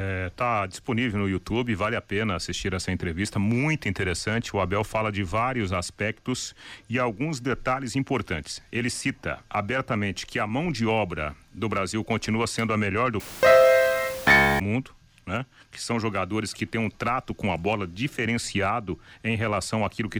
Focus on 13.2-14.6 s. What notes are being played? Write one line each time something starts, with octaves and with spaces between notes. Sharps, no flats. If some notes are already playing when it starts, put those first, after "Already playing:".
C5 D#5 E5
C#2 A6 A#6 C#7